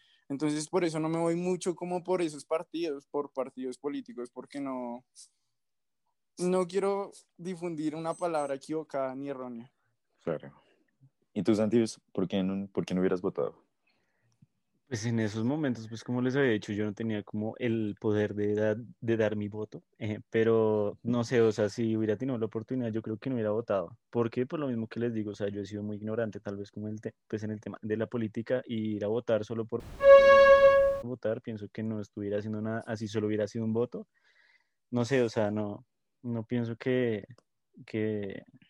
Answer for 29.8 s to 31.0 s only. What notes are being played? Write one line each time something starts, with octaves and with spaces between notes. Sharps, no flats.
C#5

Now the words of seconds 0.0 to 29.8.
Entonces, por eso no me voy mucho como por esos partidos, por partidos políticos, porque no, no quiero difundir una palabra equivocada ni errónea. Claro. ¿Y tú, Santi, por qué no, por qué no hubieras votado? Pues en esos momentos, pues como les había dicho, yo no tenía como el poder de, dar, de dar mi voto, eh, pero no sé, o sea, si hubiera tenido la oportunidad, yo creo que no hubiera votado. ¿Por qué? Por lo mismo que les digo, o sea, yo he sido muy ignorante tal vez como el pues en el tema de la política y ir a votar solo por